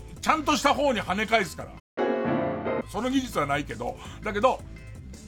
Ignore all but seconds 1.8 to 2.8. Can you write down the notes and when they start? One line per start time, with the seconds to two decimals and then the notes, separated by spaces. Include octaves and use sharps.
1.97 A#3 C4 C#4 E4 F#4 G#4
2.25 F2 A2 C#3 C4 D4 E4
2.65 A#1 D#2 C3 A#4 C5 D#5